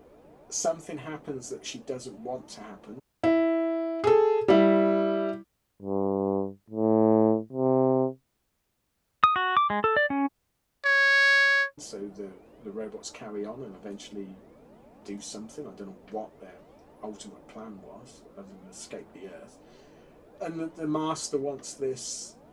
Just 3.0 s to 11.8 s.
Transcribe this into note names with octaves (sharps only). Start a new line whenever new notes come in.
E4
G#4 A4
G3 E4
G2
A2
C3
D#6
F#4
D6
G#3
A4
D5
C#4
C#5